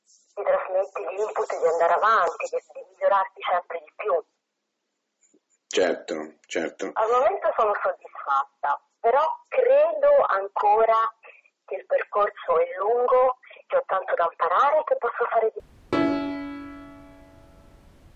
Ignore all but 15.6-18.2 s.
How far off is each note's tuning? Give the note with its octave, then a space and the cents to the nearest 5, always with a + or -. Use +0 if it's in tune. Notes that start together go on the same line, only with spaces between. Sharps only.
C#4 +40 E4 +0